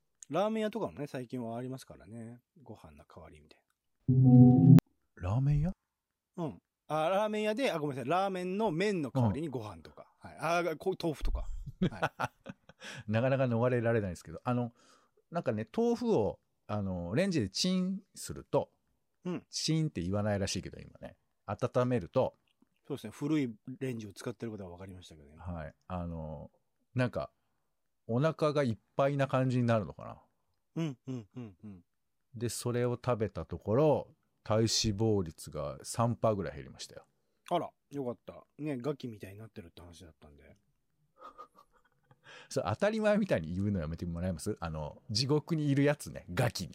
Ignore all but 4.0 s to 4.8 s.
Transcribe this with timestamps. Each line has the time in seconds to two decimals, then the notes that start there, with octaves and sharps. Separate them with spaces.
4.08 C3
4.24 B3
4.40 C3
4.56 E3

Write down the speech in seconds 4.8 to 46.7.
ラーメン屋？な。うん。あ、ラーメン屋で、あ、ごめんなさい。ラーメンの麺の代わりにご飯とか。はい。あ、こう豆腐とか。はなかなか逃れられないですけど、あの、なんかね、豆腐を、あの、レンジでチンすると、うんチンって言わないらしいけど、今ね。温めると、い。そうですね。古いレンジを使ってることは分かりましたけどね。はい。あの、なんか、お腹がいっぱいな感じになるのかな。うん、うん、うん、うん。で、それを食べたところ、体脂肪率が3%ぐらい減りましたよ。あら、よかった。ね、ガキみたいになってるって話だったんで。それ当たり前みたいに言うのやめてもらえます？あの、地獄にいるやつね、ガキに。